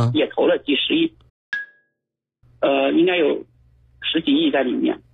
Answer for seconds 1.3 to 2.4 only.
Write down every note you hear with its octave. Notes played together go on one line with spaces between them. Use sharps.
G#6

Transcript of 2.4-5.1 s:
呃，应该有十几亿在里面，